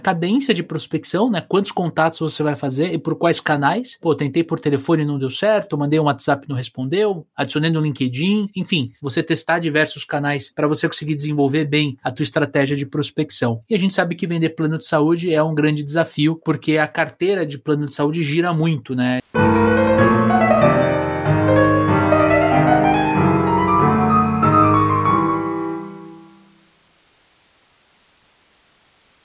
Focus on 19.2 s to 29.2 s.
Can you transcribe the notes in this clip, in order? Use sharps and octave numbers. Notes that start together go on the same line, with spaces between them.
G2 E3 A3 B4
A#4
A#4
B4
C5
C5
A#2 F3 A3 C#5
F#5
E5
D#5
F2 C3 D#3 D5
G#2 D#3 G#3
C5
C#5
G2 D#3 G3
D#5
D5
E5
F5
C3 D#3 G#3 G5
F#5
G5
G#5
A5
F#2 C#3 E3 G3
A#5
B5
D6
F#2 D3 F#3 A3
D#6
G#2 D#3 G#3 E6
D#6
D6
C#6
C6
E3 G3 C#6